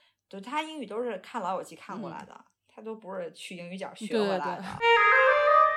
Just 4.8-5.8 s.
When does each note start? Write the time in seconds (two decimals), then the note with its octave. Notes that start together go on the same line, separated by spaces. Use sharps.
4.82 A#4
4.97 G#4
5.12 C5
5.27 D5
5.48 D#5